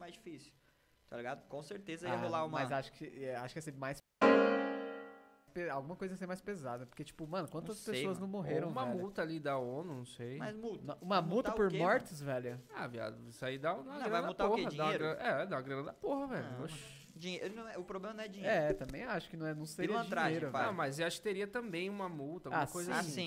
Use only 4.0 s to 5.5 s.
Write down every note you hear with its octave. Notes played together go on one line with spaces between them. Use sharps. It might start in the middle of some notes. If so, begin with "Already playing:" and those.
G#3 A#3 C4 C#4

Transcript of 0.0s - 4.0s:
mais difícil. Tá ligado? Com certeza ia Ah, rolar uma. Mas acho que, é, acho que ia ser mais...